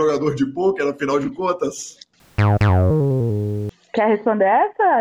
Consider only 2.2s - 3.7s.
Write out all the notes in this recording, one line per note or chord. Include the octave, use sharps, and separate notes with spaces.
G#2
G#2
F#2
D#3
C#3
C3
A#2
G#2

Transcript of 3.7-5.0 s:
Quer responder essa,